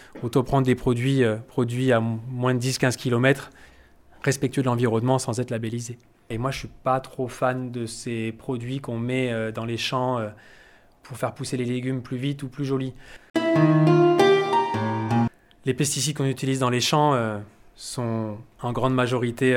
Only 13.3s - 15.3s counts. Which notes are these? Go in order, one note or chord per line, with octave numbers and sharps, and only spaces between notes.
E4
D#3
F4
G4
A#5
A2
A#2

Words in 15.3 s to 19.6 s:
Les pesticides qu'on utilise dans les champs sont en grande majorité